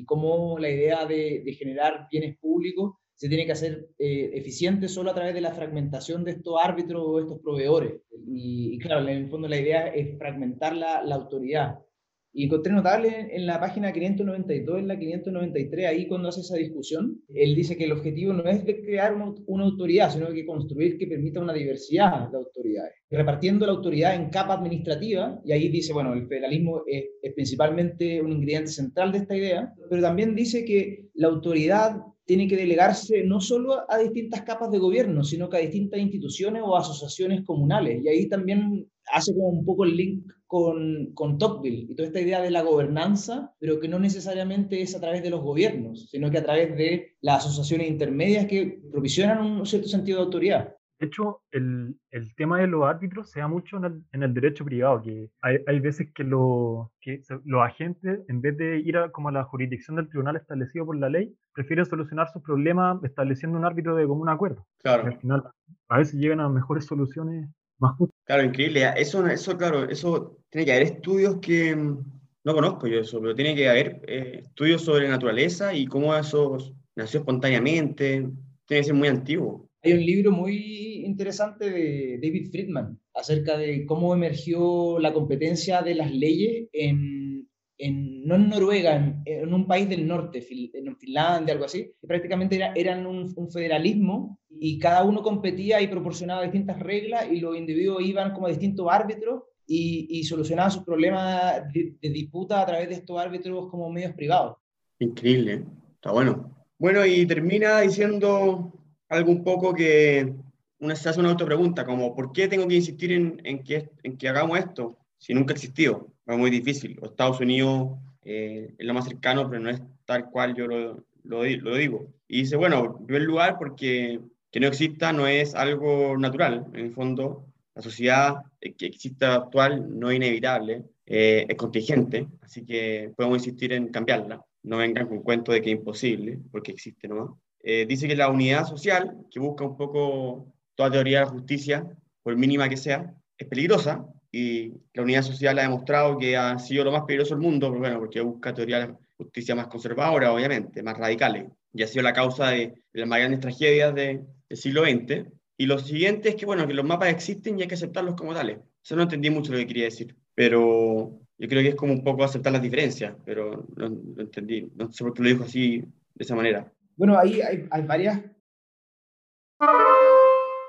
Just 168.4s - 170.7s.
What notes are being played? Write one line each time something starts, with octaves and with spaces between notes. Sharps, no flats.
D4
D#5
B4
A4
C5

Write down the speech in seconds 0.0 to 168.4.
cómo la idea de, de generar bienes públicos se tiene que hacer eh, eficiente solo a través de la fragmentación de estos árbitros o estos proveedores. Y, claro, en el fondo la idea es fragmentar la autoridad. Y encontré notable en la página 592, en la 593, ahí cuando hace esa discusión, él dice que el objetivo no es de crear una, una autoridad, sino que construir que permita una diversidad de autoridades, repartiendo la autoridad en capa administrativa, y ahí dice, bueno, el federalismo es, es principalmente un ingrediente central de esta idea, pero también dice que la autoridad tiene que delegarse no solo a distintas capas de gobierno, sino que a distintas instituciones o asociaciones comunales. Y ahí también hace como un poco el link con, con Tocqueville y toda esta idea de la gobernanza, pero que no necesariamente es a través de los gobiernos, sino que a través de las asociaciones intermedias que provisionan un cierto sentido de autoridad. De hecho, el, el, tema de los árbitros se da mucho en el, en el derecho privado, que hay, hay veces que, lo, que los agentes, en vez de ir a, como a la jurisdicción del tribunal establecido por la ley, prefieren solucionar sus problemas estableciendo un árbitro de común acuerdo. Claro. al final, a veces llegan a mejores soluciones más justas. Claro, increíble. Eso, eso, claro, eso tiene que haber estudios que no conozco yo eso, pero tiene que haber eh, estudios sobre naturaleza y cómo eso nació espontáneamente. Tiene que ser muy antiguo. Hay un libro muy interesante de David Friedman acerca de cómo emergió la competencia de las leyes en, en no en Noruega, en, en, un país del norte, en Finlandia, algo así, prácticamente era, eran un, un, federalismo y cada uno competía y proporcionaba distintas reglas y los individuos iban como distintos árbitros y, y solucionaban sus problemas de, de disputa a través de estos árbitros como medios privados. Increíble, está bueno. Bueno, y termina diciendo algo un poco que una, se hace una autopregunta, como ¿por qué tengo que insistir en, en, que, en que hagamos esto si nunca ha existido? Es muy difícil. Estados Unidos eh, es lo más cercano, pero no es tal cual yo lo, digo. Y dice, bueno, en primer lugar, porque que no exista no es algo natural. En el fondo, la sociedad que exista actual no es inevitable, eh, es contingente, así que podemos insistir en cambiarla. No vengan con cuento de que es imposible, porque existe nomás. Eh, dice que la unidad social, que busca un poco toda teoría de la justicia, por mínima que sea, es peligrosa y la unidad social ha demostrado que ha sido lo más peligroso del mundo, bueno, porque busca teoría de justicia más conservadora, obviamente, más radicales, y ha sido la causa de, de las más grandes tragedias de, del siglo XX. Y lo siguiente es que, bueno, que los mapas existen y hay que aceptarlos como tales. Eso no entendí mucho lo que quería decir, pero yo creo que es como un poco aceptar las diferencias, pero no, no entendí, no sé por qué lo dijo así, de esa manera. Bueno, ahí hay, hay, varias,